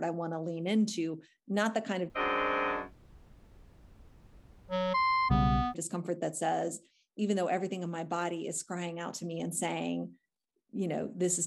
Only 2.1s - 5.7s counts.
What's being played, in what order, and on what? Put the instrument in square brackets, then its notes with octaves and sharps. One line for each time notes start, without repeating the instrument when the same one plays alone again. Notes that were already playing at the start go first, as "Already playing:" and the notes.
[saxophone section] F#2 F#3 G#3 C4 D4 D#5
[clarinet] F#3
C6
[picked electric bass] B1 C#3 G3 [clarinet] B3